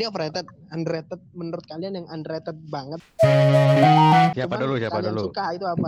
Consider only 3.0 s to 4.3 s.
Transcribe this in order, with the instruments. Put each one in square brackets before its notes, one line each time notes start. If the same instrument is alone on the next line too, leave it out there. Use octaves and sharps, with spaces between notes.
[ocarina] E5
[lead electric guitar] C#3 [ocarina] D#5
[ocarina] D#5
D#5
[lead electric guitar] C#3
[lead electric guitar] D#3 [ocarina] F#5
[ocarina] A#5
[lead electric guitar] E3 [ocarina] F#5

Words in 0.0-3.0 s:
overrated, underrated menurut kalian yang underrated banget